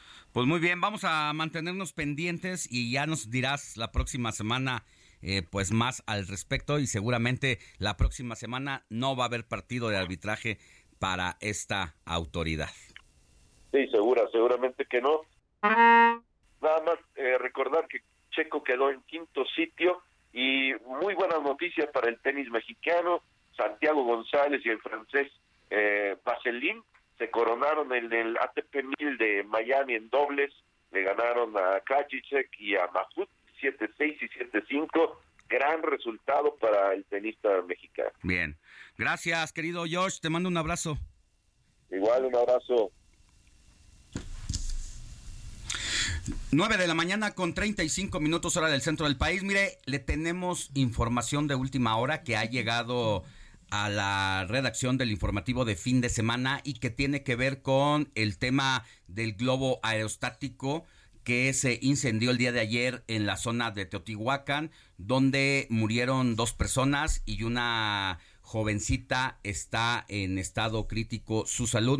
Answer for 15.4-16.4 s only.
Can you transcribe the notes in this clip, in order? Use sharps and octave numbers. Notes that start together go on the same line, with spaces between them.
G#3
A3
A#3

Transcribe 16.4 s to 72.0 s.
Nada más eh, recordar que Checo quedó en quinto sitio y muy buenas noticias para el tenis mexicano. Santiago González y el francés eh, Vaseline se coronaron en el ATP 1000 de Miami en dobles. Le ganaron a Krajicek y a Mahut 7-6 y 7-5. Gran resultado para el tenista mexicano. Bien. Gracias, querido Josh. Te mando un abrazo. Igual un abrazo. 9 de la mañana con 35 minutos hora del centro del país. Mire, le tenemos información de última hora que ha llegado a la redacción del informativo de fin de semana y que tiene que ver con el tema del globo aerostático que se incendió el día de ayer en la zona de Teotihuacán, donde murieron dos personas y una jovencita está en estado crítico su salud.